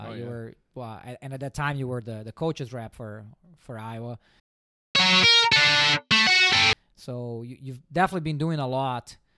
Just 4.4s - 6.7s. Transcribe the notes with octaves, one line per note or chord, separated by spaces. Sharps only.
F#3 C#5
A#4
D4 A4
A3
F#4 F#5
A4 G5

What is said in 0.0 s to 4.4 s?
Oh, you yeah. were well, and at that time you were the the coaches rep for for Iowa,